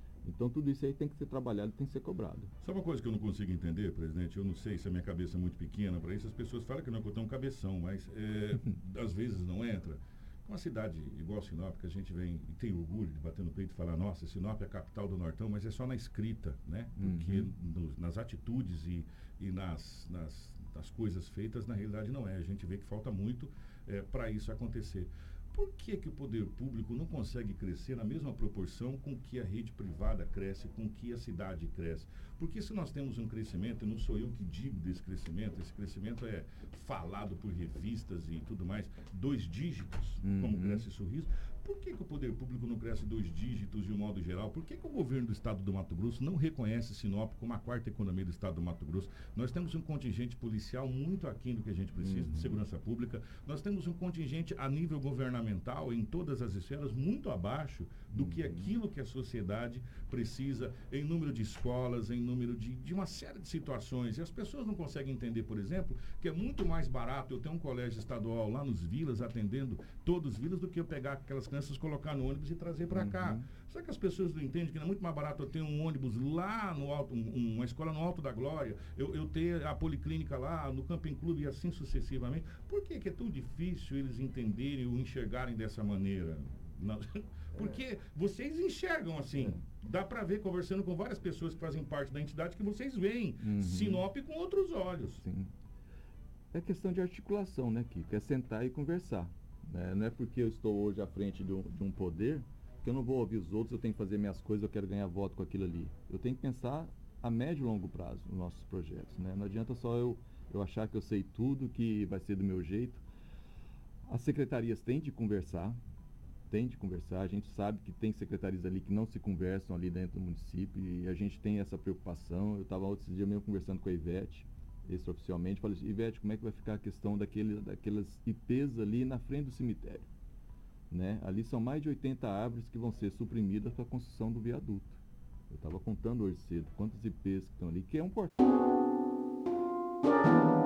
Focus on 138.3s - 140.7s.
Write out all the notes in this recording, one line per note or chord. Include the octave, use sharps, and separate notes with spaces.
B3 C4 D4 F#4 G#4
F4
C#4 D4 G4 G#4 A#4 D5
D#3 E3 G3 A#3 B3 E4